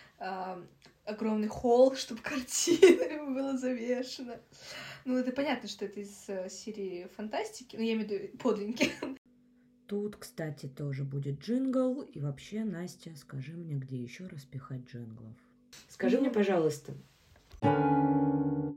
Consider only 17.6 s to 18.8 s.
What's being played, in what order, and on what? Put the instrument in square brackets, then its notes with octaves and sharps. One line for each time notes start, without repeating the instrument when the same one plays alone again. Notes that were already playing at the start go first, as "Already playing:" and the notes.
[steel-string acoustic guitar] D#2 D3 C#4 A#4 B4 G#5